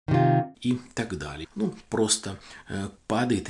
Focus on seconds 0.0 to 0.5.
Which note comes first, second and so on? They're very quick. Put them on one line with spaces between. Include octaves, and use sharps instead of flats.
D#3 C3 F4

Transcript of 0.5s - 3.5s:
и так далее. Ну, просто э, падает